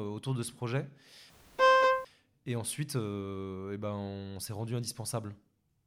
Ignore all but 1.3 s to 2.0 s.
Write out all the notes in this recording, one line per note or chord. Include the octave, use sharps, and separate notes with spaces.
C5